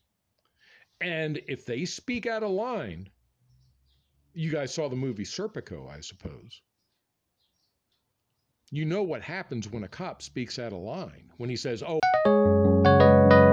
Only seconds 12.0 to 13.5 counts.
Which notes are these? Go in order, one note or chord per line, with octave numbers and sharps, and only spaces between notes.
F#5
D#5
G#3 G#4 C#5
F#2
F#2
C#3 C#5 F#5
B4 D#5
G#3
F#2
B4 D#5